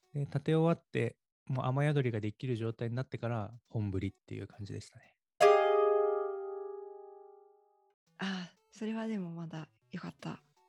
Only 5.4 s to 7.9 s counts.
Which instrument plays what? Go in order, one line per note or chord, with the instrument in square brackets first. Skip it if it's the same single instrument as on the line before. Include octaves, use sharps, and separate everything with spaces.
[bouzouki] G4 G#4 D#5 F5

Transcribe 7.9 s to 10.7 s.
あそれはでもまだよかった。